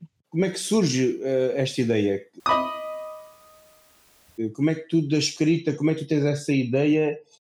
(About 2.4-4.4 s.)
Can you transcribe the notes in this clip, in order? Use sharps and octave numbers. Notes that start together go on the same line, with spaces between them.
D#5 B5 D6 D#6